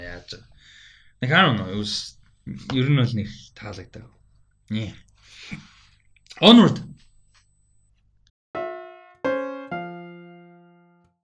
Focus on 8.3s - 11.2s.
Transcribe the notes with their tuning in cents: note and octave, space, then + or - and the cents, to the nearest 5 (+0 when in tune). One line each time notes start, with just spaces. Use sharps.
F4 +45 E5 +0
C#4 +0 C5 +0
F3 -10 F5 +0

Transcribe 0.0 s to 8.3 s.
яаж. Нэг хаа нөө юус ер нь бол нэг таалагдав. Нэ. Onward.